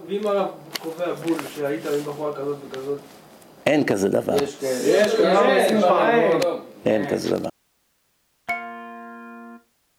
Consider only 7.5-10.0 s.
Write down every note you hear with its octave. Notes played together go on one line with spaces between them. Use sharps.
A#3 F4 F5 C#7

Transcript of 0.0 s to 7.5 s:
הרב- קובע בול שהיית עם בחורה כזאת וכזאת, אין כזה דבר, יש כאלה. יש כאלה, עושים פעם. אין כזה דבר.